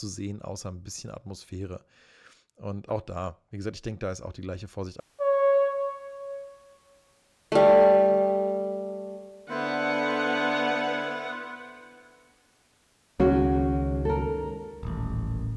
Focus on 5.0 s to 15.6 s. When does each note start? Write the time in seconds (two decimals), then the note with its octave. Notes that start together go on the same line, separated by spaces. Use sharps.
5.20 C#5
7.52 G3 A3
9.50 D3 B3 E4 C5 F#5
13.20 C#2 D#3 G#3 C#4 F#4
14.05 A4 A#4
14.83 D#1 A1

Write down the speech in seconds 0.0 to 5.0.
zu sehen, außer ein bisschen Atmosphäre. Und auch da, wie gesagt, ich denke, da ist auch die gleiche Vorsicht